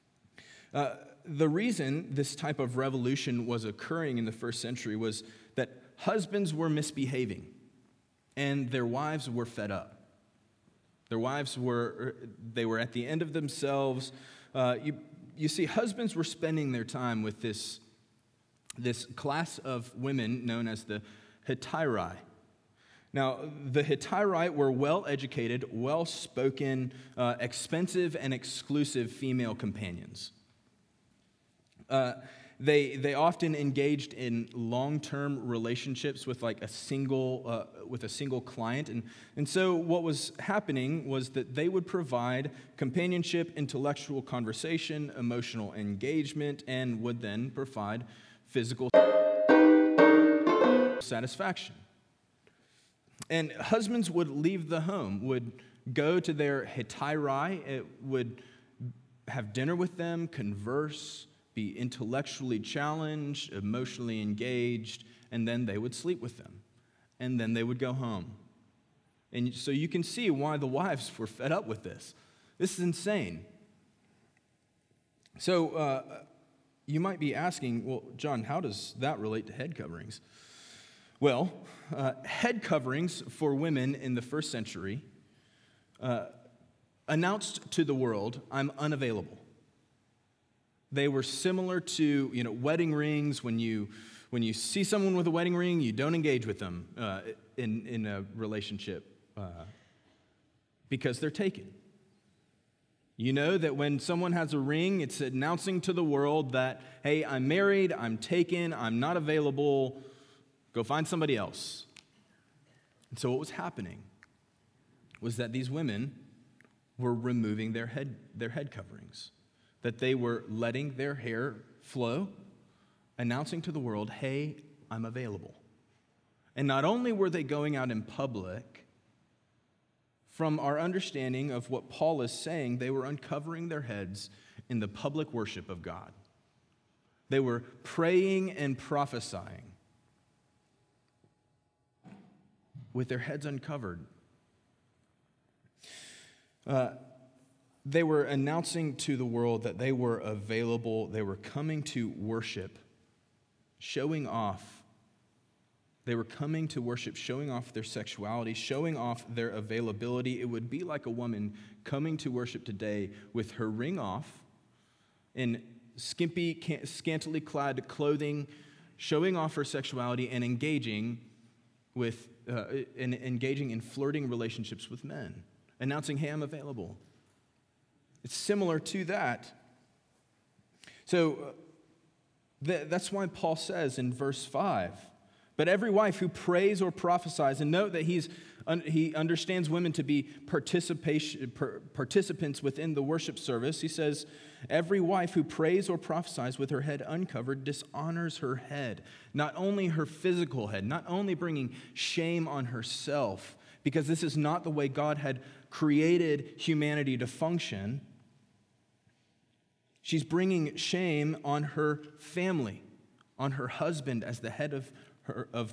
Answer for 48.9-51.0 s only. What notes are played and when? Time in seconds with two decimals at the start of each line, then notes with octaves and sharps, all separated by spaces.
48.94 D4 G#4 C5 D#5
49.49 D#4 G4 B4
49.98 D4 D#4 G#4 A#4
50.47 F4 A4
50.61 B3 C5